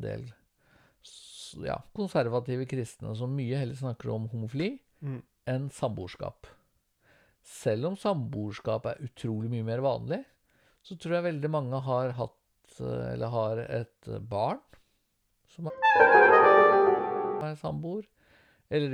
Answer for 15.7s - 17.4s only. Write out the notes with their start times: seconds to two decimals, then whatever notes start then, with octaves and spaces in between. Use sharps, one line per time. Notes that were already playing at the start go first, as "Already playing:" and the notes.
Already playing: C5
15.83 A5
15.91 G#5
15.96 B4
16.00 A#4 C5 G5
16.11 G#5
16.14 F#4 G#4
16.21 G5
16.28 G4 A4 D#5
16.43 G4 A4 D5
16.57 F#4 G#4
16.72 G4
16.87 F#4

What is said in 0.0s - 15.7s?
del ja, konservative kristne som mye heller snakker om homofili Mm. enn samboerskap. Selv om samboerskap er utrolig mye mer vanlig, så tror jeg veldig mange har hatt eller har et barn som